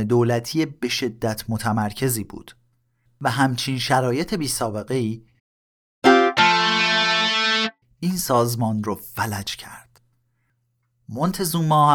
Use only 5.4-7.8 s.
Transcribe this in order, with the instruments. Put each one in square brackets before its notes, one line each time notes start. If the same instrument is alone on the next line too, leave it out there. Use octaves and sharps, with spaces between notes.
[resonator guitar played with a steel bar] C4 F4 G4
[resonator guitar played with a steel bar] F3 [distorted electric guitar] A3